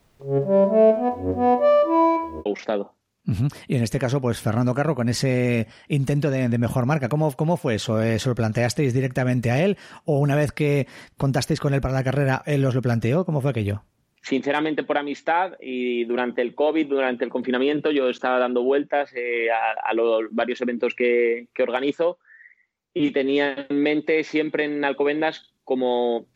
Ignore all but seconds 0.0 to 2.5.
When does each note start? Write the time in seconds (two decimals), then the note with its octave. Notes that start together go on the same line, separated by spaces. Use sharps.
0.22 C#3
0.44 G3
0.67 A3
0.97 B3
1.14 F#2
1.34 B3
1.60 D5
1.85 E4
2.24 D#2